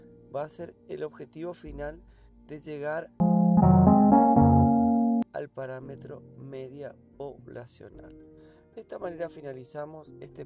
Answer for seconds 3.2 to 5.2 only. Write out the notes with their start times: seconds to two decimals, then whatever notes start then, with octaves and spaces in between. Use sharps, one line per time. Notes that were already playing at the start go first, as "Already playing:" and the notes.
Already playing: F3 G#3
3.57 G#3
3.62 F2 C3 D#3 F#3
3.87 G#3 C4
4.12 A#3 C#4
4.36 F2 C#3 A#3 C#4